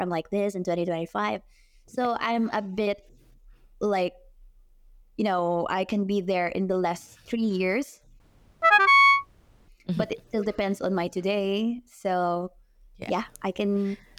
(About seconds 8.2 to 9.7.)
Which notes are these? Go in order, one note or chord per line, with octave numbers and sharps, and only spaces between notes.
E5
G#5
G4
C#6